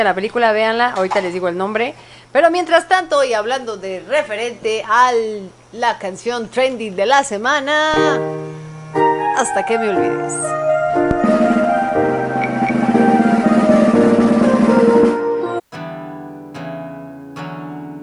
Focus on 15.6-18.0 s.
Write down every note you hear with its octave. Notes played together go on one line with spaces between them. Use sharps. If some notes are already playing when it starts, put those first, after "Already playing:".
E2 D3 G3 B3 E4
E2 C#3 E3
E2 D3 F#3 C#4